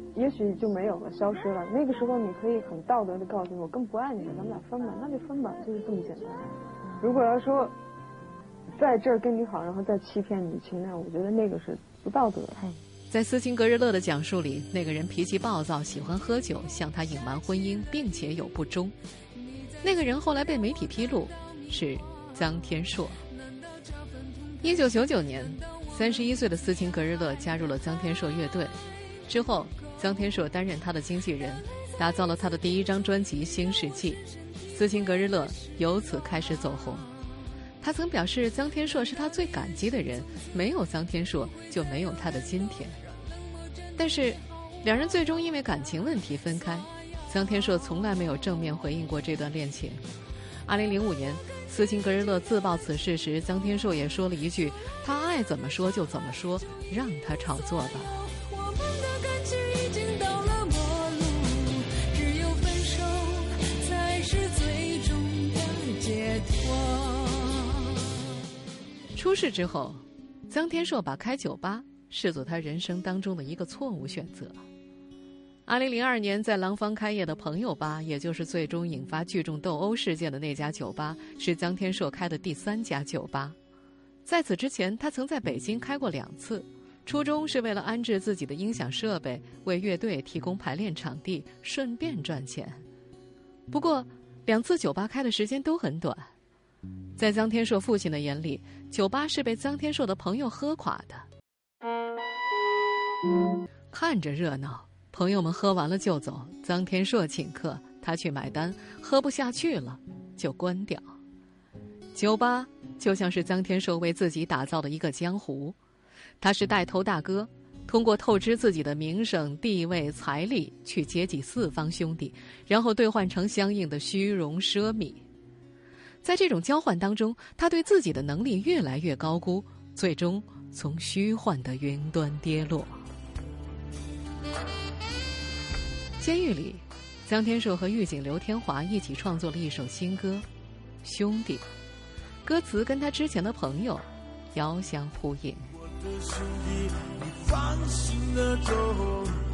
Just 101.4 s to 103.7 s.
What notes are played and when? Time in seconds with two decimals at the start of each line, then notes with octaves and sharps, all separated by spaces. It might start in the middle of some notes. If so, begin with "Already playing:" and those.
101.82 A#3
102.19 B5
102.51 G#4
103.23 F#3 G#3 F4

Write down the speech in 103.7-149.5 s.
看着热闹。朋友们喝完了就走，臧天朔请客，他去买单，喝不下去了就关掉。酒吧就像是臧天朔为自己打造的一个江湖，他是带头大哥，通过透支自己的名声、地位、财力去接济四方兄弟，然后兑换成相应的虚荣奢靡。在这种交换当中，他对自己的能力越来越高估，最终从虚幻的云端跌落。监狱里，江天硕和狱警刘天华一起创作了一首新歌《兄弟》，歌词跟他之前的朋友遥相呼应。我的兄弟，你放心的走，